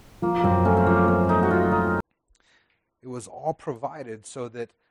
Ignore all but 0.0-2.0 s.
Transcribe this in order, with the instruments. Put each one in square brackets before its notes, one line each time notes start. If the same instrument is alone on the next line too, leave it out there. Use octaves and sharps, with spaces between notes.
[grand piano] F3 [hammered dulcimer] A#3
[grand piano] F#2 [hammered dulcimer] A#3 C4
[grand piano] A3 [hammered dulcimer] C#4
[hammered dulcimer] C4
[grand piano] F3 [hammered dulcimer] A#3
[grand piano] A3 [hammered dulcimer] A#3
[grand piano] A3 [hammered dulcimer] D#4
[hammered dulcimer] F#4
[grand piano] F3 [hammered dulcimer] F4
[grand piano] F3 [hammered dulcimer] D#4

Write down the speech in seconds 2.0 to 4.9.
It was all provided so that